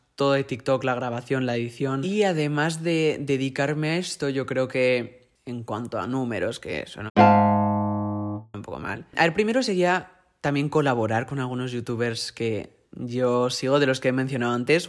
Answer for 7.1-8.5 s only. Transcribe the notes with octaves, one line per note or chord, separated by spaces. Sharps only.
G#2 E5 F5 A5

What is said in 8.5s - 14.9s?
un poco mal. A ver, primero sería también colaborar con algunos youtubers que yo sigo de los que he mencionado antes.